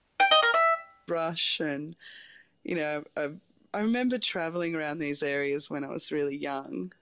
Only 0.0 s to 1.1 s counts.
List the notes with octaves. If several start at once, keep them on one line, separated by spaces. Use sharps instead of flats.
G5
D#5
A#4
E5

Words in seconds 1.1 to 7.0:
rush. And you know I, I remember traveling around these areas when I was really young